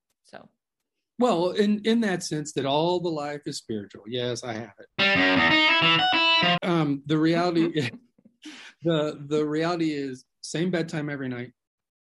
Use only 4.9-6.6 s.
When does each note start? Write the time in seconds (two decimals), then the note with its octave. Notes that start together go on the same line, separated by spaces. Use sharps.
4.99 G3
5.16 F#2
5.36 E2
5.51 D#4
5.68 E4
5.82 E3
5.99 F#5
6.14 E4
6.42 F3